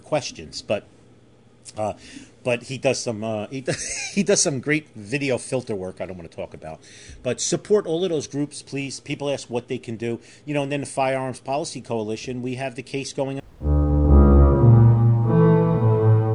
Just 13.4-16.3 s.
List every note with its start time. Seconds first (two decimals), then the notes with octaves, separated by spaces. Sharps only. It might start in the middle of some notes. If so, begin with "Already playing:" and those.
13.62 D2
14.06 C#2
14.57 A#2
15.25 E3 A3
15.79 A2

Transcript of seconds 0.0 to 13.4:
questions. But uh, but he does some uh, he does, he does some great video filter work. I don't want to talk about, but support all of those groups, please. People ask what they can do, you know. And then the Firearms Policy Coalition, we have the case going